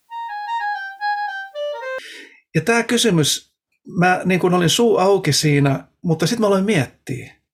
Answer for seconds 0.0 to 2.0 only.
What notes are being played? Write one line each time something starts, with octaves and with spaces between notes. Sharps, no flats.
A#5
G#5
A#5
G#5
G5
G#5
G#5
G5
D5
A#4
C5